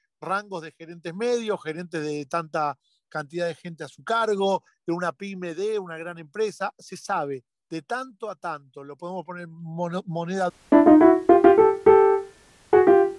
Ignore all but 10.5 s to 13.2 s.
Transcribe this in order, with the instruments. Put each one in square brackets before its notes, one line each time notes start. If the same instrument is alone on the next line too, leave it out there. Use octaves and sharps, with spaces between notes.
[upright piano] D4 E4
D#4 F4
E4 F#4
F4 G4
F4 G4
G4 A4
G4 A4
F#4 G#4
F4 G4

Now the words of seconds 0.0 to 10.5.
rangos de gerentes medios, gerentes de tanta cantidad de gente a su cargo, de una pyme de una gran empresa, se sabe de tanto a tanto, lo podemos poner moneda